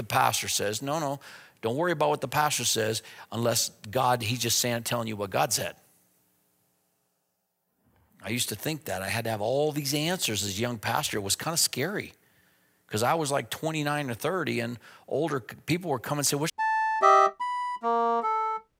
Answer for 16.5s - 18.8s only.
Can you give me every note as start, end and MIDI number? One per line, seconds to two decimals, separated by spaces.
16.59 16.99 81
17.02 17.26 67
17.02 17.26 75
17.02 17.26 76
17.40 17.75 83
17.83 18.19 58
18.23 18.56 69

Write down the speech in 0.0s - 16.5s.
the pastor says. No, no. Don't worry about what the pastor says unless God, he's just saying, telling you what God said. I used to think that I had to have all these answers as a young pastor. It was kind of scary because I was like 29 or 30, and older people were coming and saying, What